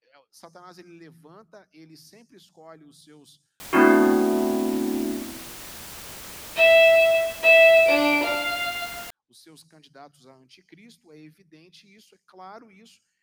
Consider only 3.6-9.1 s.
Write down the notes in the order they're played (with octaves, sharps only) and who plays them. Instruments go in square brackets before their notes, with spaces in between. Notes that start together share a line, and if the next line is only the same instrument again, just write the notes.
[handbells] A3 B3 C4 D4 E4 F#4
[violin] E5
E5
D4 D7
F5